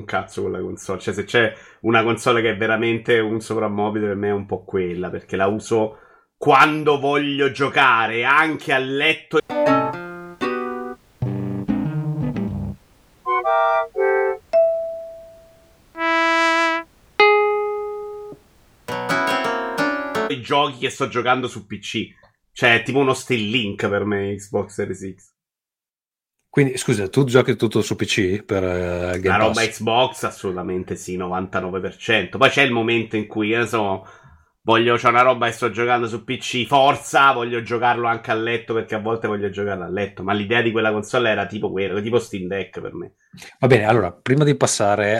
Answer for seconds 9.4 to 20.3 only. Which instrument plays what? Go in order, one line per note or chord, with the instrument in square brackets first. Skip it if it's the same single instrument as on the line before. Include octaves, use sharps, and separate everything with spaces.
[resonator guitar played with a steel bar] B3 D4
A2 C3 C#4 A4 D#5 G#5
F3
B3 F#4 G4 B4
[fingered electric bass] G2 B2
A#1 G#3 C4 D4
D3 D#3
B1 D3 B3
A2 C#3 G3
C#2 G2
[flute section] F#4 B4 F#5 C6
A#4 E5 G5 D6
G4 A4 C5 F#5
[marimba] E5
[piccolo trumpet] E4
[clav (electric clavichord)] G#4
[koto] B2 F#3
B3 C#4 E4 F#4
C4 C5 C#5
A#3
C#4 D4 A5
F#3 A3